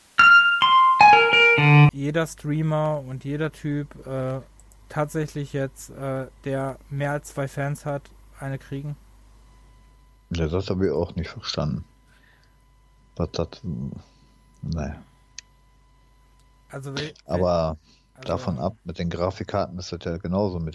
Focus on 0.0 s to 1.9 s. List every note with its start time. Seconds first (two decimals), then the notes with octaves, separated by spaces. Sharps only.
0.19 F6
0.62 C6
1.01 G#5
1.13 A#4
1.33 A#4
1.58 D3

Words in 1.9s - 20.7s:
jeder Streamer und jeder Typ äh, tatsächlich jetzt, äh, der mehr als zwei Fans hat, eine kriegen? Ja, das habe ich auch nicht verstanden. Was das. Naja. Also, aber also, davon ab, mit den Grafikkarten ist das ja genauso mit